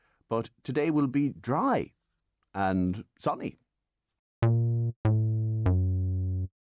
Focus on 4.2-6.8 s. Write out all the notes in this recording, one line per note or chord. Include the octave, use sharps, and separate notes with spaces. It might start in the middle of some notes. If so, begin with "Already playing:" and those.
A#2
A2
F#2